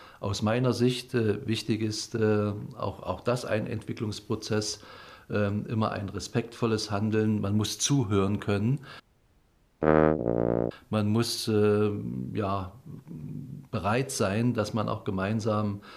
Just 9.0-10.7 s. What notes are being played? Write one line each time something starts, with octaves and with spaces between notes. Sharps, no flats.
D#2
A#1